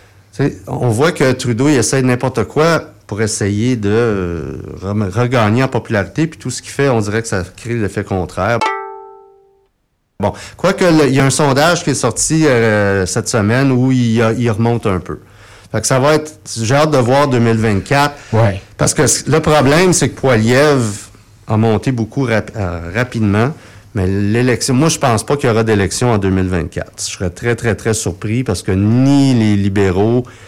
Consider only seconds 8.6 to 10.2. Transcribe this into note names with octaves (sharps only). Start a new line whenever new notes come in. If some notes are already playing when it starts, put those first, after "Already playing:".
G4 A4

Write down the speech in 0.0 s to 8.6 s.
On voit que Trudeau, il essaie n'importe quoi pour essayer de euh, regagner en popularité, puis tout ce qu'il fait, on dirait que ça crée l'effet contraire.